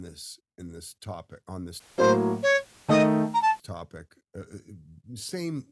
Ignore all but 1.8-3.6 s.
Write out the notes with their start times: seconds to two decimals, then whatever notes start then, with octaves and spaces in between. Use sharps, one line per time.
1.98 A2 F#3 A#3 C5
2.43 C#5
2.88 D#3 A3 D#4 D#5
3.34 A#5
3.41 A5